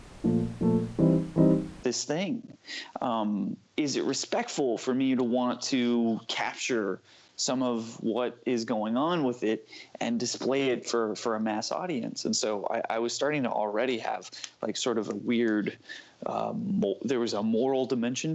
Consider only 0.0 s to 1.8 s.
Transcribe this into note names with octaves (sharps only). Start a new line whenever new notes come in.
A#2 F3 A3
A#2 F3 A3
E3 G3 C4 D#4
E3 G3 C4 D#4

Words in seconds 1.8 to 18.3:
this thing? Um, is it respectful for me to want to capture some of what is going on with it and display it for for a mass audience? And so I, I was starting to already have like sort of a weird. Um, there was a moral dimension